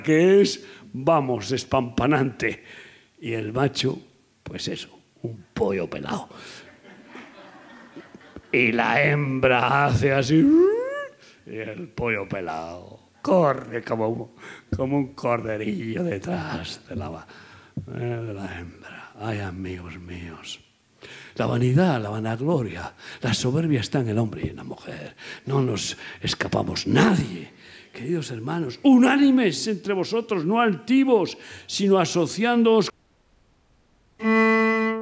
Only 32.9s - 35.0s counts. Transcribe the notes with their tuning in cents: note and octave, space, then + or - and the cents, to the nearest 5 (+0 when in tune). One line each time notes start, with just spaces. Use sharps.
A3 +20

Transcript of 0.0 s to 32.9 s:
que es, vamos, espampanante. Y el macho, pues eso, un pollo pelado. Y la hembra hace así, y el pollo pelado corre como, como un corderillo detrás de la, eh, de la hembra. Ay, amigos míos. La vanidad, la vanagloria, la soberbia está en el hombre y en la mujer. No nos escapamos nadie. Queridos hermanos, unánimes entre vosotros, no altivos, sino asociándoos